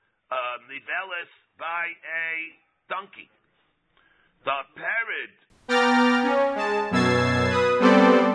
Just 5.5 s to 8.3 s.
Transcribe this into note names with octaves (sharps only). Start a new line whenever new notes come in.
B3 G5 A#5 D6 F6 A6
C#4
G#3 A5
F#2 B2 E6 G#6 A6 C7
B4 D#6
G3 B3 C4 A4 C5 D5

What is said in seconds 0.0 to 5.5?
uh, nivelis by a donkey. The Perid